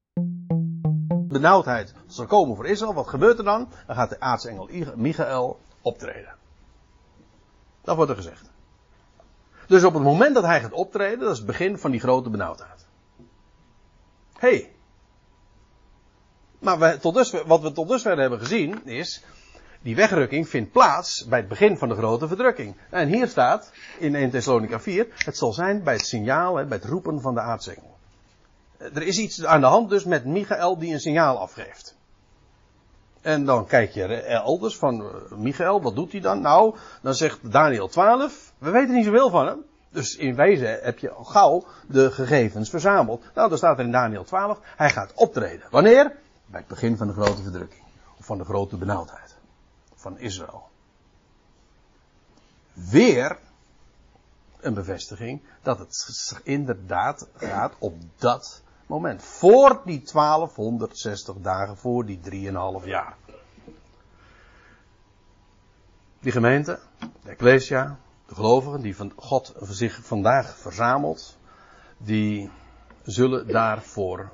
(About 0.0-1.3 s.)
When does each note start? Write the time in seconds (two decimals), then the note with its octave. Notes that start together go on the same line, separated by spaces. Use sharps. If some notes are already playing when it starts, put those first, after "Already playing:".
0.17 F3
0.50 E3
0.85 D#3
1.11 F3